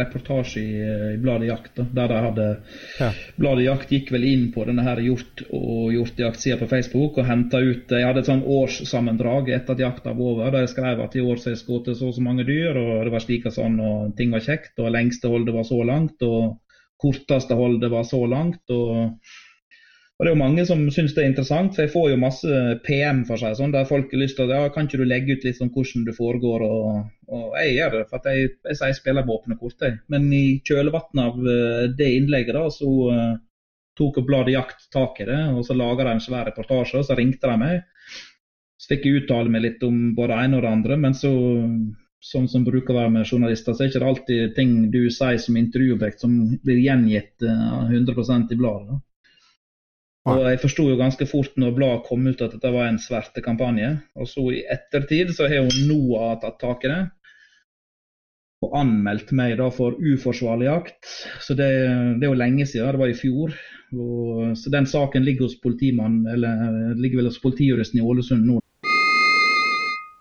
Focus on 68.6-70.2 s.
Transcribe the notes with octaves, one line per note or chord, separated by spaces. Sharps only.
D#6 C7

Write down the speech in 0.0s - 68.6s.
reportasje i, i, Bladet Jakt. Der de hadde ja. Bladet Jakt gikk vel inn på denne her Hjort og Hjortjaktsida på Facebook og henta ut Jeg hadde et sånn årssammendrag etter at jakta var over, der jeg skrev at i år så jeg skutt så og så mange dyr, og det var slik og sånn, og ting var kjekt, og lengste holdet var så langt, og korteste holdet var så langt. og og Det er jo mange som syns det er interessant, for jeg får jo masse PM for seg, sånn, der folk har lyst til å ja, kan ikke du legge ut litt sånn hvordan det foregår. Og, og jeg gjør det, for jeg, jeg, jeg spiller med åpne kort. Jeg. Men i kjølvannet av uh, det innlegget da, så uh, tok Bladet Jakt tak i det, og så laga de en svær reportasje. og Så ringte de meg. Så fikk jeg uttale meg litt om både det ene og det andre. Men så, sånn som bruker å være med journalister, så er det ikke alltid ting du sier som intervjuobjekt som blir gjengitt uh, 100% i bladet. Og Jeg forsto jo ganske fort når bladet kom ut at dette var en svertekampanje. Og så i ettertid så har jo NOAH tatt tak i det og anmeldt meg da for uforsvarlig jakt. Så det, det, er jo lenge siden, det var i fjor. Og, så den saken ligger hos politimannen, eller ligger vel hos politijuristen i Ålesund nå,